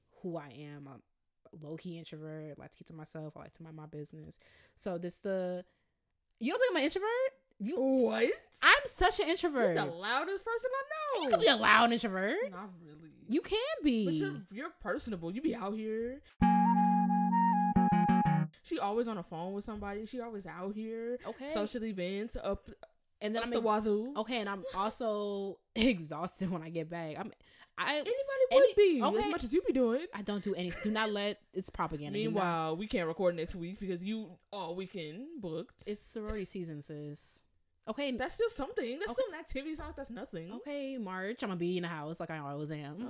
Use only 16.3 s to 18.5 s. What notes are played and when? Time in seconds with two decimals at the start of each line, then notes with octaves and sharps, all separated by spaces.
16.42 F#3 A#3 G#5
16.66 A#5
16.75 G#5
17.09 G#5
17.31 A#5
17.53 G#5
17.75 F#3 A#3 G#5
17.92 F3 G#3
18.08 F#3 A#3
18.25 D#3 F#3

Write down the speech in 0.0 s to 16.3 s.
who I am. I'm low key introvert, I like to keep to myself, I like to mind my business. So this the, you don't think I'm an introvert? You, what? I'm such an introvert. the loudest person I know. You can be a loud introvert. Not really. You can be. But you're you're personable. You be out here.